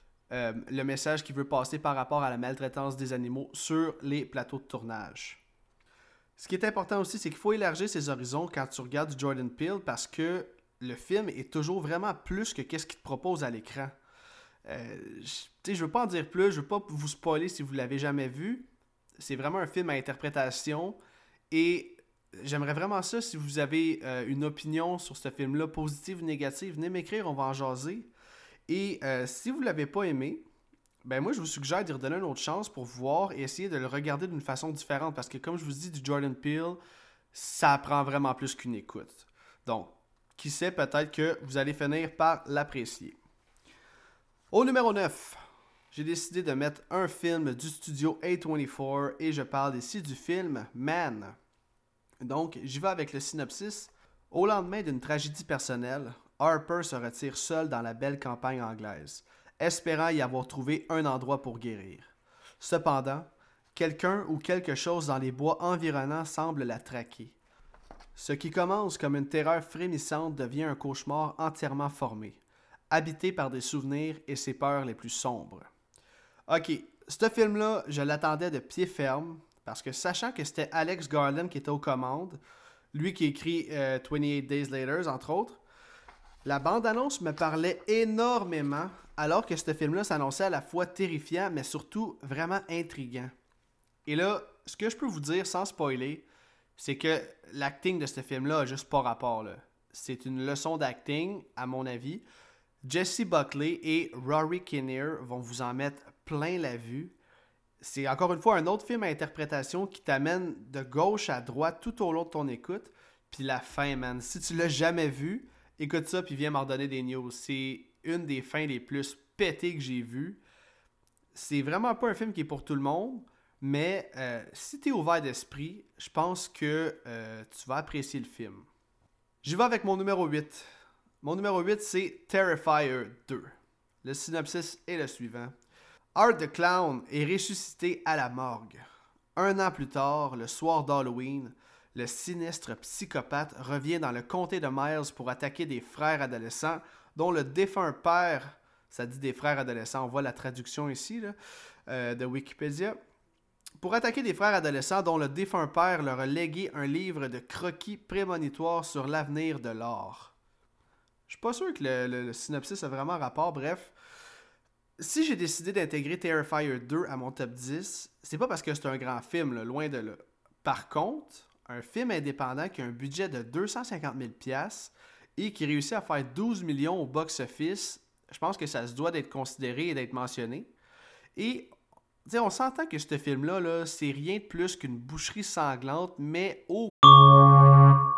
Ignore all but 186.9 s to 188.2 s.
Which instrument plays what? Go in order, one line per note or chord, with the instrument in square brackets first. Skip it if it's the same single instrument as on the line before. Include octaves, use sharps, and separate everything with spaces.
[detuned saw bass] C#3 [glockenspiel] C#6 D6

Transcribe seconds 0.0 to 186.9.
euh, le message qu'il veut passer par rapport à la maltraitance des animaux sur les plateaux de tournage. Ce qui est important aussi, c'est qu'il faut élargir ses horizons quand tu regardes Jordan Peele parce que le film est toujours vraiment plus que qu'est-ce qu'il te propose à l'écran. Euh, je veux pas en dire plus, je veux pas vous spoiler si vous l'avez jamais vu. C'est vraiment un film à interprétation et j'aimerais vraiment ça si vous avez euh, une opinion sur ce film-là, positive ou négative, venez m'écrire, on va en jaser. Et euh, si vous l'avez pas aimé, ben moi je vous suggère d'y redonner une autre chance pour voir et essayer de le regarder d'une façon différente parce que comme je vous dis du Jordan Peele, ça prend vraiment plus qu'une écoute. Donc, qui sait, peut-être que vous allez finir par l'apprécier. Au numéro 9, j'ai décidé de mettre un film du studio A24 et je parle ici du film Man. Donc, j'y vais avec le synopsis. Au lendemain d'une tragédie personnelle, Harper se retire seul dans la belle campagne anglaise, espérant y avoir trouvé un endroit pour guérir. Cependant, quelqu'un ou quelque chose dans les bois environnants semble la traquer. Ce qui commence comme une terreur frémissante devient un cauchemar entièrement formé, habité par des souvenirs et ses peurs les plus sombres. Ok, ce film-là, je l'attendais de pied ferme, parce que sachant que c'était Alex Garland qui était aux commandes, lui qui écrit 28 euh, Days Later, entre autres, la bande-annonce me parlait énormément, alors que ce film-là s'annonçait à la fois terrifiant, mais surtout vraiment intriguant. Et là, ce que je peux vous dire sans spoiler, c'est que l'acting de ce film-là a juste pas rapport. C'est une leçon d'acting, à mon avis. Jesse Buckley et Rory Kinnear vont vous en mettre plein la vue. C'est encore une fois un autre film à interprétation qui t'amène de gauche à droite tout au long de ton écoute. Puis la fin, man. Si tu l'as jamais vu, écoute ça puis viens m'en donner des news. C'est une des fins les plus pétées que j'ai vues. C'est vraiment pas un film qui est pour tout le monde. Mais euh, si tu es ouvert d'esprit, je pense que euh, tu vas apprécier le film. J'y vais avec mon numéro 8. Mon numéro 8, c'est Terrifier 2. Le synopsis est le suivant. Art the Clown est ressuscité à la morgue. Un an plus tard, le soir d'Halloween, le sinistre psychopathe revient dans le comté de Miles pour attaquer des frères adolescents dont le défunt père, ça dit des frères adolescents, on voit la traduction ici euh, de Wikipédia, pour attaquer des frères adolescents dont le défunt père leur a légué un livre de croquis prémonitoires sur l'avenir de l'art. Je suis pas sûr que le, synopsis a vraiment rapport, bref. Si j'ai décidé d'intégrer Terrifier 2 à mon top 10, c'est pas parce que c'est un grand film, loin de là. Par contre, un film indépendant qui a un budget de 250 000 et qui réussit à faire 12 millions au box-office, je pense que ça se doit d'être considéré et d'être mentionné. Et on s'entend que ce film-là, -là, c'est rien de plus qu'une boucherie sanglante, mais ô